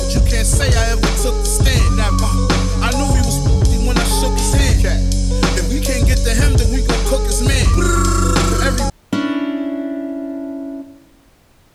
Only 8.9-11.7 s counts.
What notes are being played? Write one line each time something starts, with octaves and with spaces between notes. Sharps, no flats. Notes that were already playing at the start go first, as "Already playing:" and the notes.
C#4 D4 E4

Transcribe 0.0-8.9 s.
but you can't say I ever took the stand. I knew he was when I shook his hand. If we can't get to him, then we gon' cook his man. Every